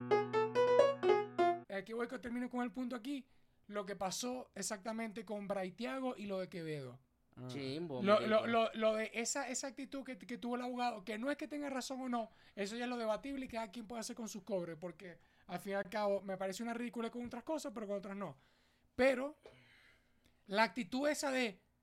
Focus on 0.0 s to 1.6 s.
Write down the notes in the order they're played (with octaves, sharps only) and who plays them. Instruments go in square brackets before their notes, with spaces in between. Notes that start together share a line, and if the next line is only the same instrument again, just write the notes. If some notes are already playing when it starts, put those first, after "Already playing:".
Already playing: [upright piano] B2
G#4
A4
B4
B4
C#5
F#4
G#4
F4